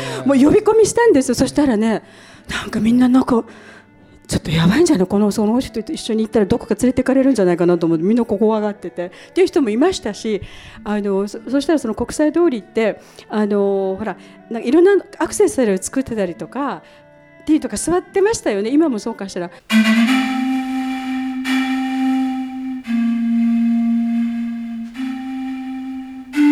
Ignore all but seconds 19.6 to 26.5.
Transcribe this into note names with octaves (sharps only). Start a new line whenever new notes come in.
A3
A3
A#3
C4
C4
A#3
C4
D4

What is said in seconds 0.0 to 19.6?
もう呼び込みしたんですよ。そしたらねなんかみんななんかちょっとやばいんじゃない？このその人と一緒に行ったらどこか連れてかれるんじゃないかなと思ってみんなここ怖がってて。っていう人もいましたしあのそしたらその国際通りってあのほらなんかいろんなアクセサリーを作ってたりとかティーとか座ってましたよね。今もそうかしら